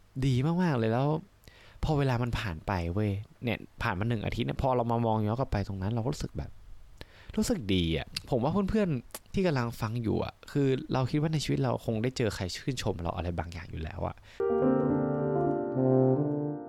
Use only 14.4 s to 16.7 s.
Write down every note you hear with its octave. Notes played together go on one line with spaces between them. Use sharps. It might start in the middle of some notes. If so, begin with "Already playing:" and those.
Already playing: G4 A#4
A#3
D3 C4
C4
D4
G4
F4
D4
C3
D3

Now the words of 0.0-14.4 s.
ดีมากๆเลยแล้วพอเวลามันผ่านไปเว้ยเนี่ย ผ่านมาหนึ่งอาทิตย์เนี่ยพอเรามามองย้อนกลับไปตรงนั้น เราก็รู้สึกแบบรู้สึกดีอะผมว่าเพื่อนๆที่กำลังฟังอยู่อะคือเราคิดว่าในชีวิตเราคงได้เจอใครชื่นชมเราอะไรบางอย่างอยู่แล้วอะ